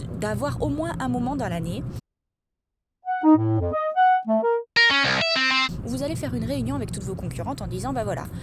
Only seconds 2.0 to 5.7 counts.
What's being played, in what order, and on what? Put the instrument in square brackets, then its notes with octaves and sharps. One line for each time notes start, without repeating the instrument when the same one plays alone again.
[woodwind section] F#5
D#4
A2
F2
D#5
F#5
A3
A#4
[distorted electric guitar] A#4
C#4
C2
E5
C4
C4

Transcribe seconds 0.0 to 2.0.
d'avoir au moins un moment dans l'année